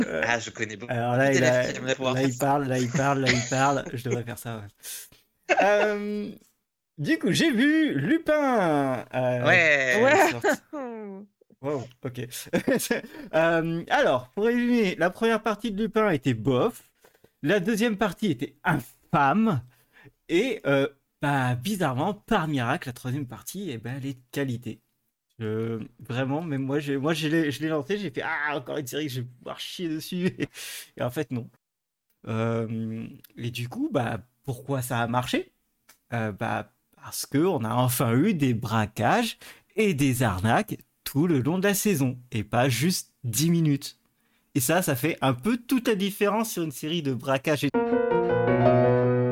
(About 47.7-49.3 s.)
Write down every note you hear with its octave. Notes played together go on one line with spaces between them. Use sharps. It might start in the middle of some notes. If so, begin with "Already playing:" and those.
A#3 A#4
A#3 B4
F3 A#4
A#2 B4
B2 C#5
F5
B2 D#5
B3
B2